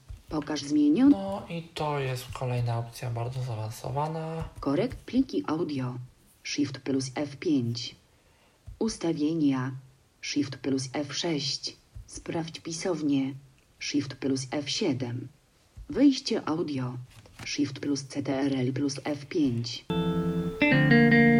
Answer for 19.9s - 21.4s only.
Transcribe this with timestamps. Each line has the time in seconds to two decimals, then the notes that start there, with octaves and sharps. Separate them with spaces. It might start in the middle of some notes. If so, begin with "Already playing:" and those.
Already playing: F2 E3 A4
20.62 D4
20.71 D2 D3 F3 C4
20.91 A#3
21.12 A#3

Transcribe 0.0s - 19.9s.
Pokaż zmieniony. No i to jest kolejna opcja bardzo zaawansowana. Korekt pliki audio. Shift plus F5. Ustawienia. Shift plus F6. Sprawdź pisownię. Shift plus F7. Wyjście audio. Shift plus CTRL plus F5.